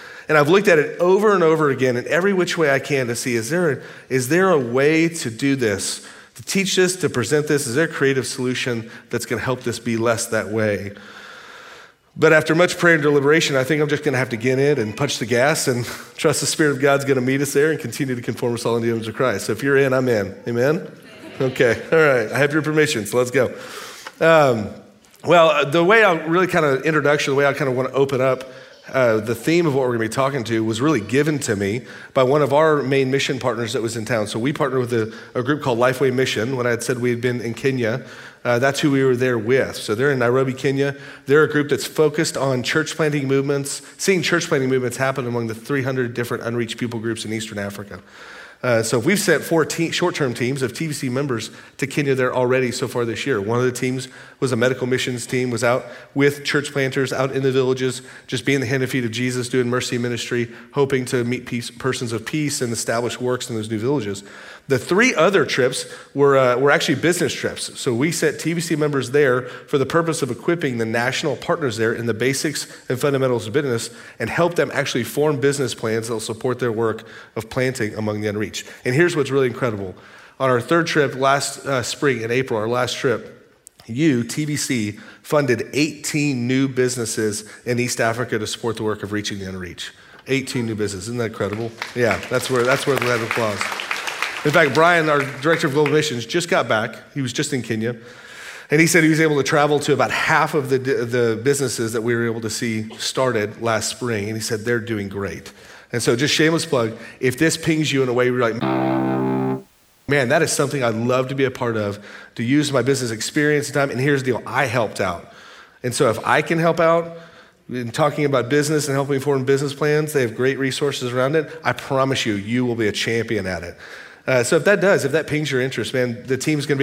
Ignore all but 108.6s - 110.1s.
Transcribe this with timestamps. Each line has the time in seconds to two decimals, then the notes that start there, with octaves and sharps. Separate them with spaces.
108.62 C2